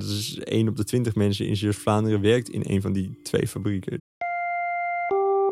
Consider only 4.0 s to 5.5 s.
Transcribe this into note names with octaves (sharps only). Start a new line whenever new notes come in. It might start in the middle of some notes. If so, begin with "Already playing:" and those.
F5
G4